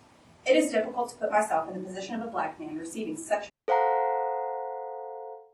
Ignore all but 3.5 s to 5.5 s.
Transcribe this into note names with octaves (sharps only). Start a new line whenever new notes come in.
A4 C5 F5 F#5 A#5